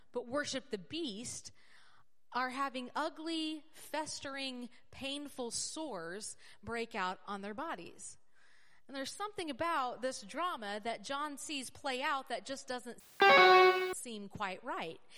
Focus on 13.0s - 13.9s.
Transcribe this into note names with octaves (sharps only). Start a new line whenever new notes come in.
G4
C#5
F#4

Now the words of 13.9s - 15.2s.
seem quite right.